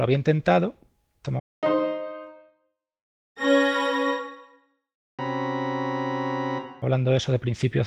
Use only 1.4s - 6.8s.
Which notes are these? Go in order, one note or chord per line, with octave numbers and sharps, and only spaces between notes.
D#4 C5
C#4 B4 A#6
C3 C4 C#4 F#4 A#5 B5